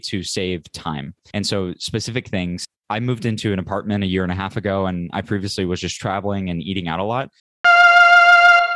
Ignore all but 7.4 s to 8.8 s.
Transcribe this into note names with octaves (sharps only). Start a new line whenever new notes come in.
F5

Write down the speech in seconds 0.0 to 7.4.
to save time. And so specific things I moved into an apartment a year and a half ago, and I previously was just traveling and eating out a lot.